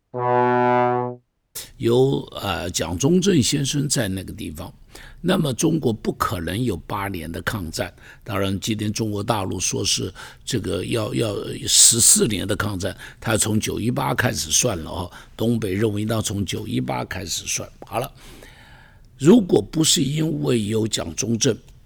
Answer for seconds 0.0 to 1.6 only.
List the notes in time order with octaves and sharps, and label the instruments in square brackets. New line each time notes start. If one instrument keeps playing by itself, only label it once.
[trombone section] B2